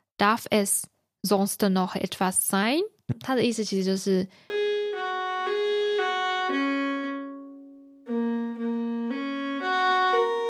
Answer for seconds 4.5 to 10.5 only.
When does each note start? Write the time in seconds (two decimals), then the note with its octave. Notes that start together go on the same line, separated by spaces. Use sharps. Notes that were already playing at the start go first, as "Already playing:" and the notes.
Already playing: G#4
4.95 F#4
5.47 G#4
5.99 F#4
6.51 C#4
8.07 A#3
8.58 A#3
9.10 C#4
9.62 F#4
10.13 A#4